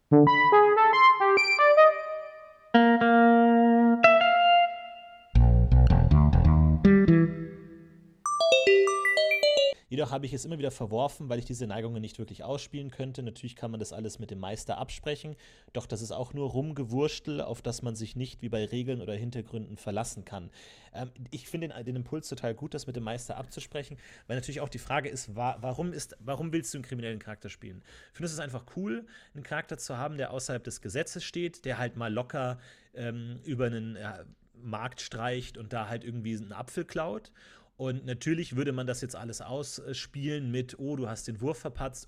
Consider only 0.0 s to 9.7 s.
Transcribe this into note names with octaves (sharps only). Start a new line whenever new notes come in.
D3
B5
G#4
A4
C6
G4
D7
D5
D#5
A#3
A#3
E5
F5
A#1
B1
E1
D2
E1
D#2
G3
E3
D6
E5
C5
G4
D6
B6
D#5
D7
D5
C#5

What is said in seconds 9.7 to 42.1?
jedoch habe ich es immer wieder verworfen, weil ich diese Neigungen nicht wirklich ausspielen könnte. Natürlich kann man das alles mit dem Meister absprechen, doch das ist auch nur Rumgewurstel, auf das man sich nicht wie bei Regeln oder Hintergründen verlassen kann. Ähm, ich finde den, den, Impuls total gut, das mit dem Meister abzusprechen, weil natürlich auch die Frage ist, warum, ist, warum willst du einen kriminellen Charakter spielen? Ich finde es einfach cool, einen Charakter zu haben, der außerhalb des Gesetzes steht, der halt mal locker ähm, über einen ja, Markt streicht und da halt irgendwie einen Apfel klaut. Und natürlich würde man das jetzt alles ausspielen mit, oh, du hast den Wurf verpatzt,